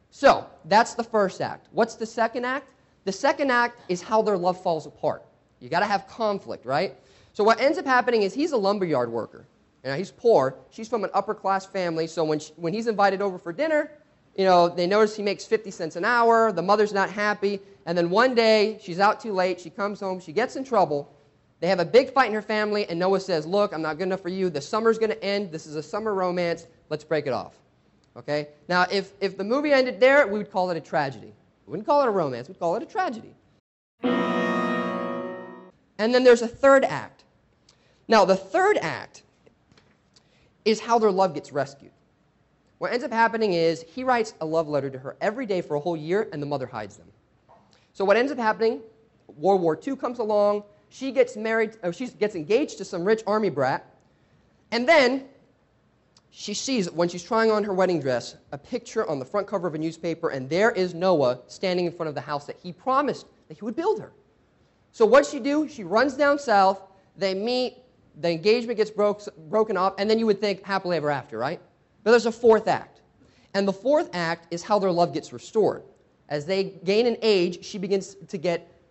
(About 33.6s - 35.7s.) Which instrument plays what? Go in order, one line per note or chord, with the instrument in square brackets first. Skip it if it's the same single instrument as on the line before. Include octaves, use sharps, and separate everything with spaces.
[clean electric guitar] B2 F3 E4 [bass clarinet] F#3 [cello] A#3 D#5 [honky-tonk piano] B3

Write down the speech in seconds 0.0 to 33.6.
So, that's the first act. What's the second act? The second act is how their love falls apart. You got to have conflict, right? So, what ends up happening is he's a lumberyard worker. Know, he's poor. She's from an upper class family. So, when, she, when he's invited over for dinner, you know, they notice he makes 50 cents an hour. The mother's not happy. And then one day, she's out too late. She comes home. She gets in trouble. They have a big fight in her family, and Noah says, Look, I'm not good enough for you. The summer's going to end. This is a summer romance. Let's break it off. Okay? Now, if, if the movie ended there, we would call it a tragedy. We wouldn't call it a romance, we'd call it a tragedy.